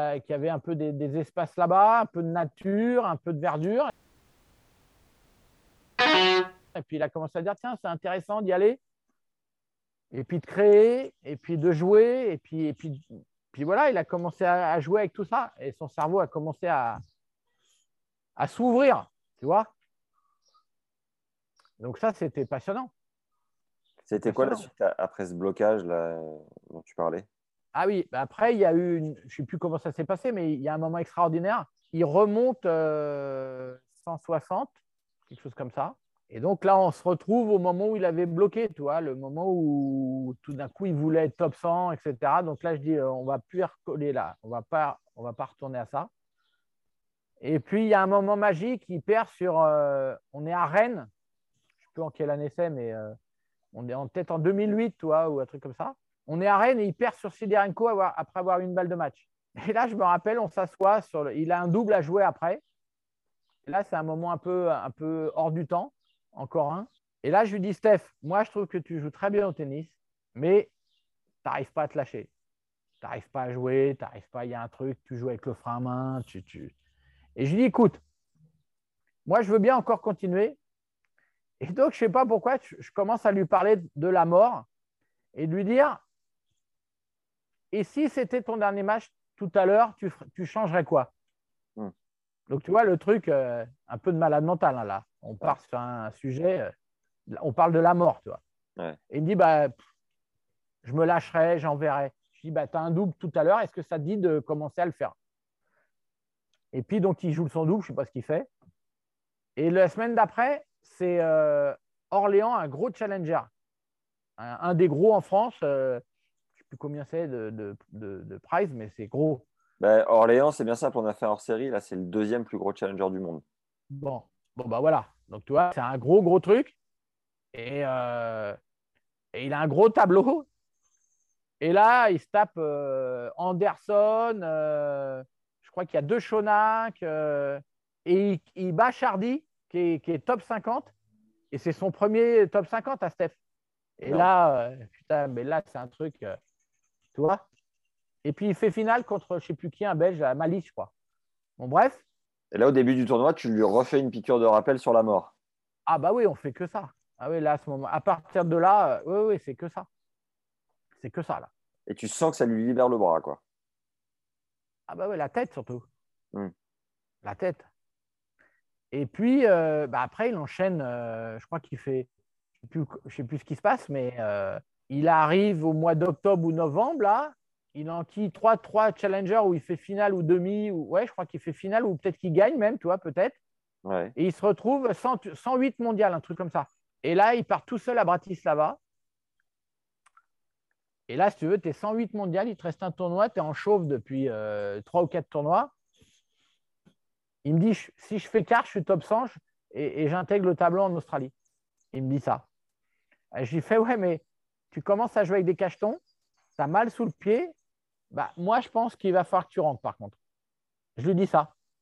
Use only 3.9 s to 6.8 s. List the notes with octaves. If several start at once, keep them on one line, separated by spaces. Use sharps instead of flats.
B3
D#4
F#3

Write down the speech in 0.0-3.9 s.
qu'il y avait un peu des, des espaces là-bas, un peu de nature, un peu de verdure.